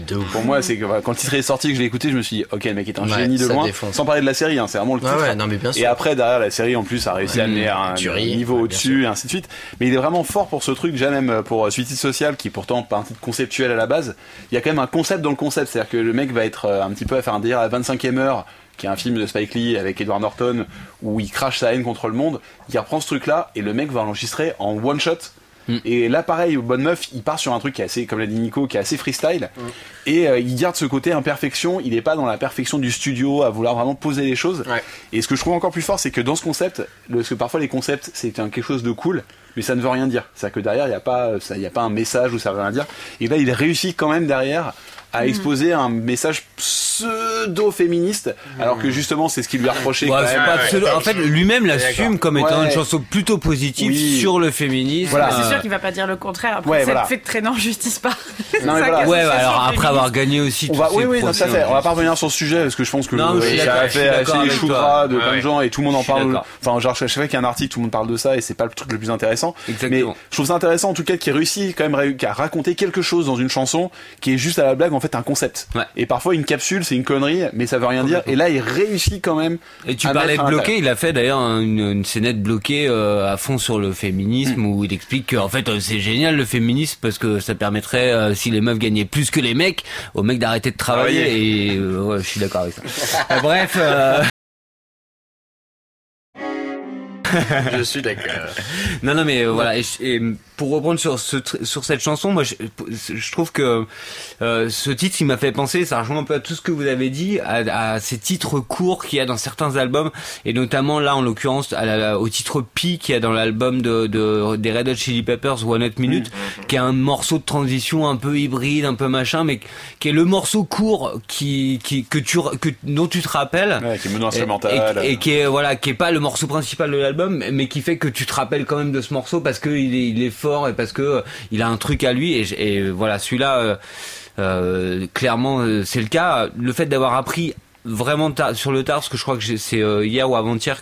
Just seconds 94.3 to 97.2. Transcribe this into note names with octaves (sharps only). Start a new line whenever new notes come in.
C#4 D#4 F#4 G#4
G3 C4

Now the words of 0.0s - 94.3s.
Ouais, de ouf. Pour moi, c'est que voilà, quand le titre est sorti, que je l'ai écouté, je me suis dit, ok, le mec est un Ouais, génie de loin. défonce. Sans parler de la série, hein, c'est vraiment le Ouais, titre. ouais, non mais bien Et après, derrière, la série, en plus, a réussi à amener à un niveau au-dessus, et ainsi de suite. Mais il est vraiment fort pour ce truc, déjà même pour euh, Suicide Social, qui est pourtant pas un titre conceptuel à la base. Il y a quand même un concept dans le concept. C'est-à-dire que le mec va être euh, un petit peu à faire un délire à la 25e heure, qui est un film de Spike Lee avec Edward Norton, où il crache sa haine contre le monde. Il reprend ce truc-là, et le mec va l'enregistrer en one shot. Mm. Et là, pareil, au Bonne Meuf, il part sur un truc qui est assez, comme l'a dit Nico, qui est assez freestyle. Et euh, il garde ce côté imperfection. Il n'est pas dans la perfection du studio, à vouloir vraiment poser les choses. Ouais. Et ce que je trouve encore plus fort, c'est que dans ce concept, le- parce que parfois les concepts, c'est un- quelque chose de cool, mais ça ne veut rien dire. C'est-à-dire que derrière, il n'y a pas, ça- il y a pas un message où ça veut rien dire. Et là, il réussit quand même derrière à exposer un message pseudo-féministe, alors que justement, c'est ce qui lui a reproché Ouais, quand c'est même. pas pseudo- En fait, lui-même l'assume comme étant Ouais. une chanson plutôt positive Oui. sur le féminisme. Voilà. C'est Euh, sûr qu'il va pas dire le contraire. Après, Ouais, c'est voilà. le fait justice pas. C'est Non, mais ça voilà. qui Ouais, association alors après féministe. avoir gagné aussi On va, oui, oui, non, ça fait. hein. On va pas revenir sur ce sujet parce que je pense que Non, je ça a je fait les gras de plein de gens et tout le monde en Je parle. Enfin, genre, chaque fois qu'il y a un article, tout le monde parle de ça et c'est pas le truc le plus intéressant. Exactement. Mais je trouve ça intéressant en tout cas qu'il réussit quand même ré- à raconter quelque chose dans une chanson qui est juste à la blague fait un concept. Ouais. Et parfois une capsule c'est une connerie mais ça veut rien dire. Et là, il réussit quand même. Et tu à parlais de bloqué, il a fait d'ailleurs un- une, une scénette bloquée euh, à fond sur le féminisme où il explique qu'en fait euh, c'est génial le féminisme parce que ça permettrait euh, si les meufs gagnaient plus que les mecs aux mecs d'arrêter de travailler et euh, ouais, je suis d'accord avec ça. Bref,